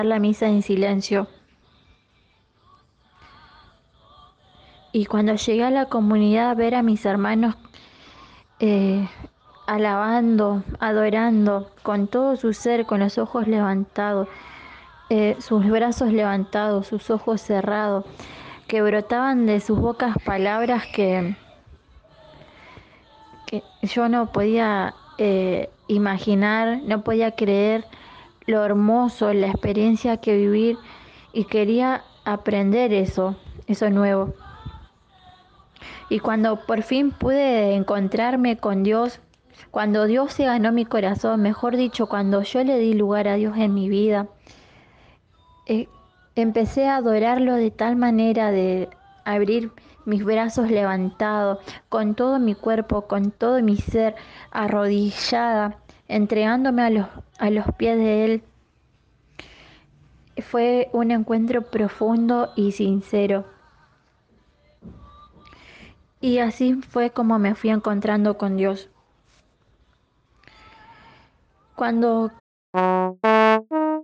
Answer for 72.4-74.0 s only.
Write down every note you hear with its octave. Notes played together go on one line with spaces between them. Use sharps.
F#3
A3
D#4